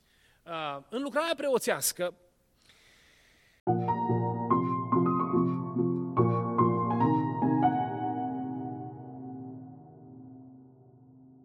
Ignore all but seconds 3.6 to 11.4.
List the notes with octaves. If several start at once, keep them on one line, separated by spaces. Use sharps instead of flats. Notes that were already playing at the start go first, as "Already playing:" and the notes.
A#2 F3 F#5
A#5
A#2 F3
C3 F3 C6
C3 F3 C6
D#6
C#6
C3 F3
C3 F3
A#2 F3 C#6
A#2 F3 C6
G#5
C3 D#3 A#5
C3 D#3 G#5
F#5